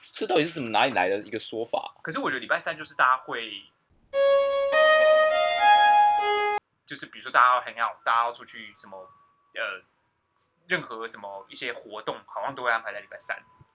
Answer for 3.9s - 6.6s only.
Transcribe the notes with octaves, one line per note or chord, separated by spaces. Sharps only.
C#5
D#5
D#5
F5
G#5
G#4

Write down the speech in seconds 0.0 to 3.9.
这到底是什么哪里来的一个说法？可是我觉得礼拜三就是大家会，